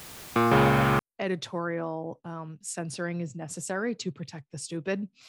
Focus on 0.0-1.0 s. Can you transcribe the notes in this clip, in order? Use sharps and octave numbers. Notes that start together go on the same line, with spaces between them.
A#2
C#2 C#3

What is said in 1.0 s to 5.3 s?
editorial um, censoring is necessary to protect the stupid.